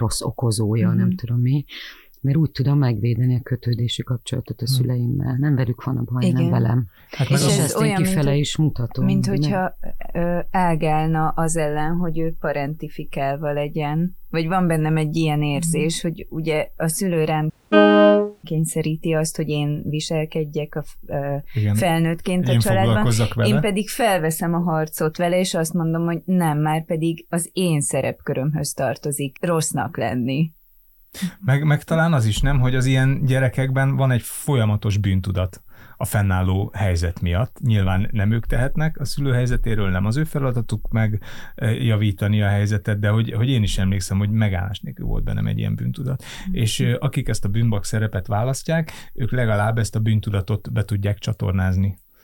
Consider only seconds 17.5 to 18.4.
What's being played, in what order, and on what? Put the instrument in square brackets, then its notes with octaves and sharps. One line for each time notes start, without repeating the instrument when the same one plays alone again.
[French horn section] G#3 [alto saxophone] D#4